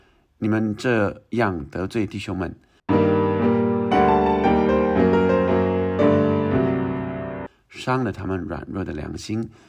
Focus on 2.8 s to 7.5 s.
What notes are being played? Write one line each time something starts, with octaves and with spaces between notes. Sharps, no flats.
G2 D#3 G3 A#3
A#2 G3 A#3
D2 D3 G3 A#3 F#5
A5
A5
D#2 D#3 G3 A#3 G5
C5
F#2 F#3 A#3
A#4
C5
F#2 F#3 A#3
G2 D3 A3 D5
C2 C3 F#3